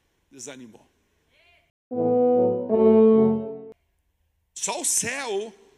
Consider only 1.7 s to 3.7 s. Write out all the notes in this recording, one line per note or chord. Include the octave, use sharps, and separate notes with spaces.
A2 E3 B3
A2 F#3
F#2 F#3 A3
F#2 C#3 F#3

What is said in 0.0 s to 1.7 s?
desanimou.